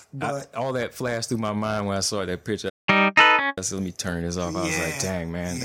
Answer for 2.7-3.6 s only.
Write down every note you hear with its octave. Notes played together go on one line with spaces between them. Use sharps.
G3 D#4
D#4 A4 B4
C#4